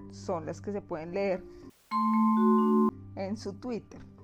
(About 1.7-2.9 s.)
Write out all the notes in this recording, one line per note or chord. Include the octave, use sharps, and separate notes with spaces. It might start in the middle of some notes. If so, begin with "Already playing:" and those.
A3 C6
A3
F#4
D4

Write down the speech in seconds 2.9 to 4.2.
en su Twitter.